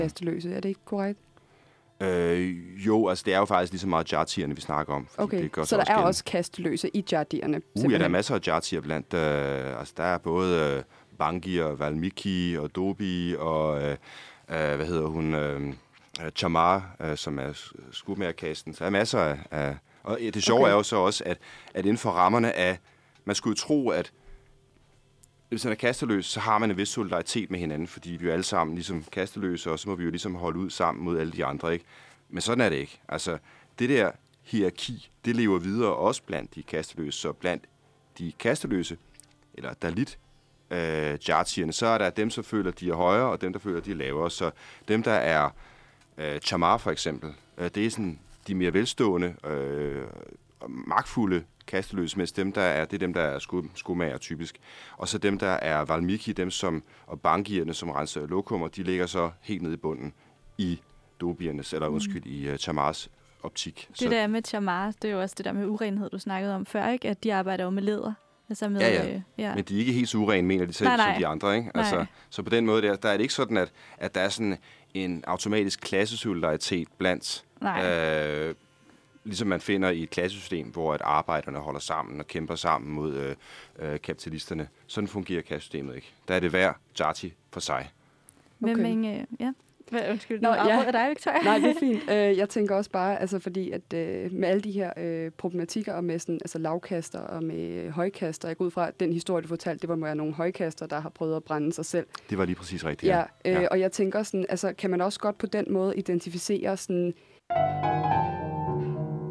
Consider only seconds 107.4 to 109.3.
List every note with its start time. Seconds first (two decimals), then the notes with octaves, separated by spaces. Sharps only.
107.50 F5
107.55 G1 E5 F#5
107.83 D#3 F#5 G#5
108.04 G#5
108.11 F1 G5 A5
108.39 D#3
108.67 D2
108.95 D#3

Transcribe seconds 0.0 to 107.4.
kasteløse. Er det ikke korrekt? Øh, jo, altså det er jo faktisk lige så meget jartierne, vi snakker om. Okay, det gør så der også er gennem. også kasteløse i jardierne? Uh, ja, der er masser af jartier blandt. Øh, altså der er både øh, Bangi og Valmiki og Dobi og, øh, øh, hvad hedder hun, øh, Chamar, øh, som er skudmærkasten. Så der er masser af... af og det sjove okay. er jo så også, at, at inden for rammerne af... Man skulle jo tro, at hvis man er kasteløs, så har man en vis solidaritet med hinanden, fordi vi er jo alle sammen ligesom kasteløse, og så må vi jo ligesom holde ud sammen mod alle de andre, ikke? Men sådan er det ikke. Altså, det der hierarki, det lever videre også blandt de kasteløse, så blandt de kasteløse, eller dalit, øh, jartierne, så er der dem, som føler, de er højere, og dem, der føler, de er lavere. Så dem, der er øh, chamar for eksempel, øh, det er sådan de mere velstående øh, magtfulde kasteløse, mens dem, der er, det er dem, der er skud, skudmager typisk. Og så dem, der er Valmiki, dem som, og bankierne, som renser lokummer, de ligger så helt nede i bunden i dobiernes, eller undskyld, mm. i uh, Chamars optik. Det så, der med Chamar, det er jo også det der med urenhed, du snakkede om før, ikke? At de arbejder jo med læder. Altså med, ja, ja. Øh, ja. Men de er ikke helt så urene, mener de selv, nej, nej. som de andre. Ikke? Altså, så på den måde, der, der er det ikke sådan, at, at der er sådan en automatisk klassesolidaritet blandt Nej. øh, ligesom man finder i et klassesystem, hvor at arbejderne holder sammen og kæmper sammen mod øh, øh, kapitalisterne. Sådan fungerer klassesystemet ikke. Der er det hver jati for sig. Men, Okay. men øh, ja. Hvad, undskyld, Nå, nu ja. dig, Victoria. Nej, det er fint. Øh, jeg tænker også bare, altså fordi at øh, med alle de her øh, problematikker og med sådan, altså lavkaster og med højkaster, jeg går ud fra, at den historie, du fortalte, det var med nogle højkaster, der har prøvet at brænde sig selv. Det var lige præcis rigtigt. Ja, øh, ja. og jeg tænker sådan, altså kan man også godt på den måde identificere sådan,